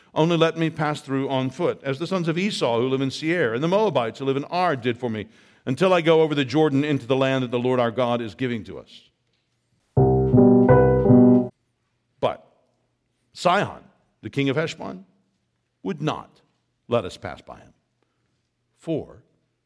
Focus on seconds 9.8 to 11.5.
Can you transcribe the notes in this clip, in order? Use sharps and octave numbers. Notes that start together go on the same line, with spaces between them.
C2
B2 G3
C2 B4 B5
B2 G3